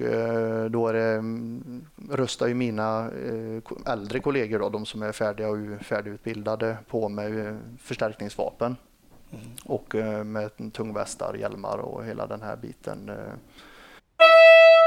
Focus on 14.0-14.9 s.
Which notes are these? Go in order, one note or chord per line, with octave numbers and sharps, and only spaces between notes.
E5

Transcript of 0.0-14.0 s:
eh, då är det, mm, röstar ju mina eh, äldre kollegor, då, de som är färdiga och färdigutbildade, på med eh, förstärkningsvapen. Och eh, med tungvästar, hjälmar och hela den här biten.